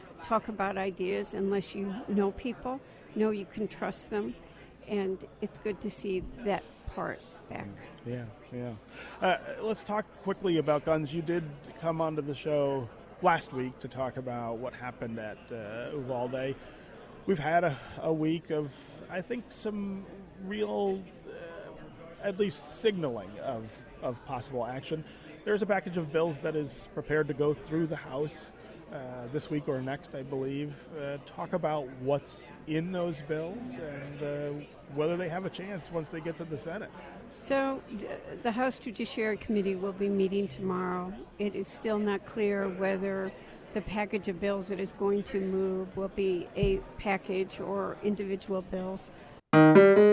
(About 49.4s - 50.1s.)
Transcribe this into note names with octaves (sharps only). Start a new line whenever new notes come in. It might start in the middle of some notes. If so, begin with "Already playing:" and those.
D#3
G3
G#3